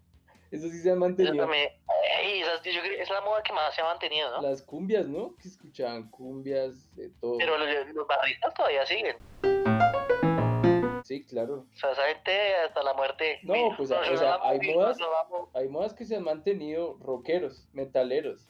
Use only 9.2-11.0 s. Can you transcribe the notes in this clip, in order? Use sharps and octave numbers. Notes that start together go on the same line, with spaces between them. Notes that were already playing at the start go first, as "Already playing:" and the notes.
G4
A2
F5
C#5
B4
E3
A#1
F3
B3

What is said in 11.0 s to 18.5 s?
Sí, claro. O sea, esa gente hasta la muerte. No, Mira, pues, nos o sea, hay modas-. Hay modas que se han mantenido rockeros, metaleros.